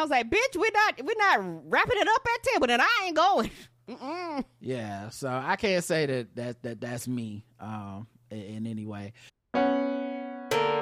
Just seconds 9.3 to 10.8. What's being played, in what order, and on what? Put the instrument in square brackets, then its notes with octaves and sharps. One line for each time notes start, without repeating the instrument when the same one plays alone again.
[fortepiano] B3 C#4 F#5
[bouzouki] D3 A#3